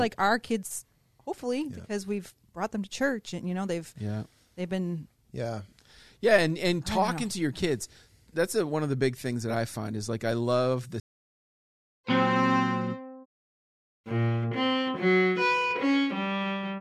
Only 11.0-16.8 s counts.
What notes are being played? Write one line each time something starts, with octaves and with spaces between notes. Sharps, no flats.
A#2 F#3 C4 C5
A#2
C4
F#3
B4
C#4
G3